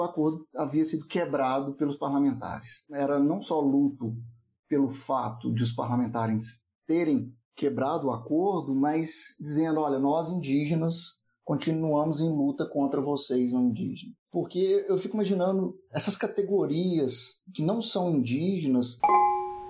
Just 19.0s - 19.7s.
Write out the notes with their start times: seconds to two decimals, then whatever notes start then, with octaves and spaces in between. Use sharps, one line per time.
19.04 G#5
19.09 F#4
19.14 G#5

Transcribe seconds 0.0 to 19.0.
acordo havia sido quebrado pelos parlamentares. Era não só luto pelo fato de os parlamentares terem quebrado o acordo, mas dizendo: olha, nós indígenas continuamos em luta contra vocês, não indígenas. Porque eu fico imaginando essas categorias que não são indígenas